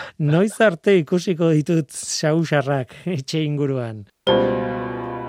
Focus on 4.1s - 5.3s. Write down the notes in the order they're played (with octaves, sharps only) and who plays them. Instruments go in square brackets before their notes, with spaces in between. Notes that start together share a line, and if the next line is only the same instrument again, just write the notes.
[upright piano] C#2 B2 G3 [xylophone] C5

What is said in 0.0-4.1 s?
noiz arte ikusiko ditut xausarrak etxe inguruan?